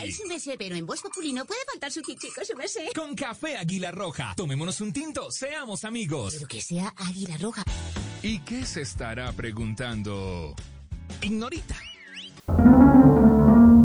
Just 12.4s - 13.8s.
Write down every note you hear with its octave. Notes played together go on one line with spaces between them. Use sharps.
E1
A#3
D2 B3
C4
D2 C#4
C4
D3
A#3
D2 A3
D2
A#3
E1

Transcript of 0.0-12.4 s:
Ay, su merced, pero en Voz Populi no puede faltar su tintico, su merced. Con café Águila Roja. Tomémonos un tinto, seamos amigos. Pero que sea Águila Roja. ¿Y qué se estará preguntando? Ignorita.